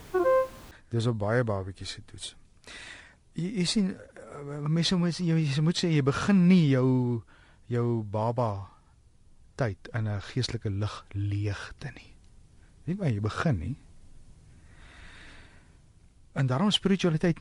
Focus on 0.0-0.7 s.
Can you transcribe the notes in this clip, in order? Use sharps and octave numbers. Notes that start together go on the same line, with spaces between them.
F#4
F4
C5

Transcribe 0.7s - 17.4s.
Dis op baie babatjies getoets. Jy, jy sien uh, mense moet jy, jy moet sê jy begin nie jou jou baba tyd in 'n geestelike lig leegte nie. Nie waar jy begin nie. En daarom spiritualiteit